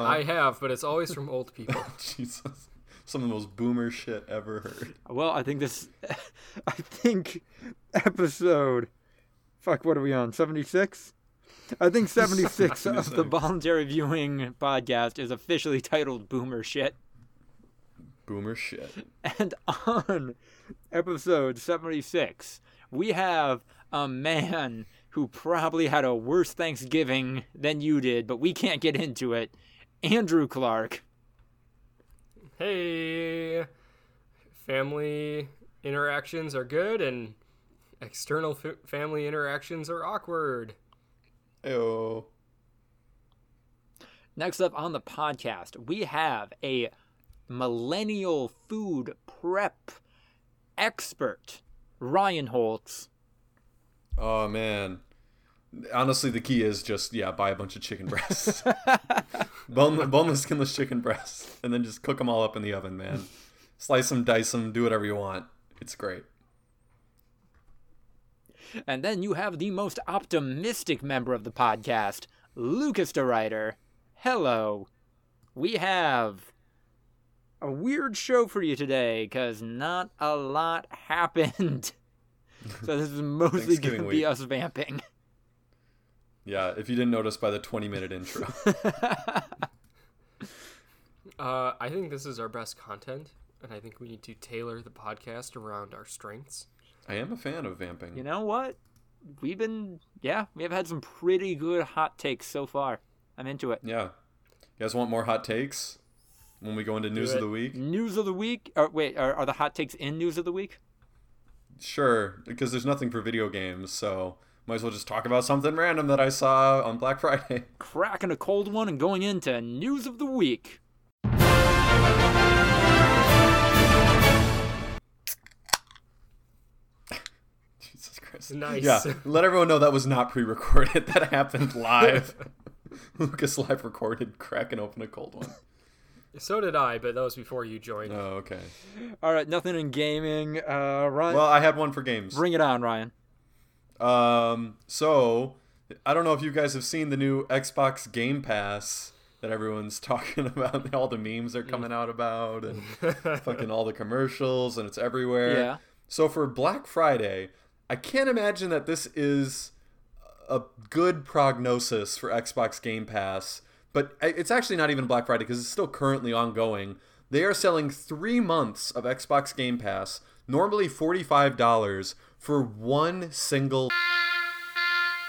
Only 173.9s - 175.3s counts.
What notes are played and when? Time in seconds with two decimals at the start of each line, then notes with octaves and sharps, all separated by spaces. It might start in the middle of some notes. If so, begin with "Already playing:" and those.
Already playing: F4
174.76 F4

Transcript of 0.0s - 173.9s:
I have, but it's always from old people. Jesus. Some of the most boomer shit ever heard. Well, I think this. I think episode. Fuck, what are we on? 76? I think 76 of the 76. Voluntary Viewing podcast is officially titled Boomer Shit. Boomer shit. And on episode 76, we have a man who probably had a worse Thanksgiving than you did, but we can't get into it. Andrew Clark. hey, family interactions are good, and external f- family interactions are awkward. Ayo. Next up on the podcast, we have a millennial food prep expert, Ryan Holtz. Oh man. Honestly, the key is just yeah, buy a bunch of chicken breasts, Bone, boneless, skinless chicken breasts, and then just cook them all up in the oven, man. Slice them, dice them, do whatever you want. It's great. And then you have the most optimistic member of the podcast, Lucas DeRuyter. Hello. We have a weird show for you today because not a lot happened. so this is mostly going to be us vamping. Yeah, if you didn't notice by the 20 minute intro. Uh, I think this is our best content, and I think we need to tailor the podcast around our strengths. I am a fan of vamping. You know what? We've been, yeah, we have had some pretty good hot takes so far. I'm into it. Yeah. You guys want more hot takes when we go into news it. of the week? News of the week? Or wait, are, are the hot takes in news of the week? Sure, because there's nothing for video games, so might as well just talk about something random that I saw on Black Friday. Cracking a cold one and going into news of the week. Jesus Christ. Nice. Yeah, let everyone know that was not pre recorded. That happened live. Lucas live recorded cracking open a cold one. So did I, but that was before you joined. Oh, okay. All right, nothing in gaming. Uh, Ryan, Well, I had one for games. bring it on, Ryan. Um, so I don't know if you guys have seen the new Xbox Game Pass that everyone's talking about. All the memes are coming out about, and fucking all the commercials, and it's everywhere. Yeah. So for Black Friday, I can't imagine that this is a good prognosis for Xbox Game Pass. But it's actually not even Black Friday because it's still currently ongoing. They are selling three months of Xbox Game Pass, normally forty-five dollars, for one single